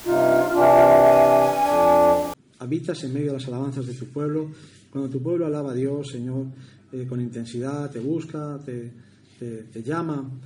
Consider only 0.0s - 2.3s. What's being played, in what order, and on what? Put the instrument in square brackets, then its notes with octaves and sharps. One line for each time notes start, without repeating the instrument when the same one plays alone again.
[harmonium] G2 C3 D#4 [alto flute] F4
[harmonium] C3 E3 D4
[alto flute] G#5
[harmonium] F2 D4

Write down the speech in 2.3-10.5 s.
habitas en medio de las alabanzas de tu pueblo. Cuando tu pueblo alaba a Dios, Señor, eh, con intensidad, te busca, te, te, te llama,